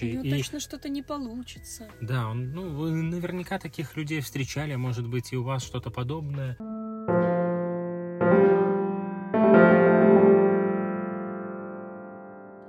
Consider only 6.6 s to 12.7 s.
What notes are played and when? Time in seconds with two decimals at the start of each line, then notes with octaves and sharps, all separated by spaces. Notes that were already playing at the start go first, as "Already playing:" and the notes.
Already playing: A3
7.08 F3
8.21 F3
8.31 G3
9.34 A3
9.43 G3
9.54 F3
9.70 G3
9.86 A3
10.01 G3
10.16 G3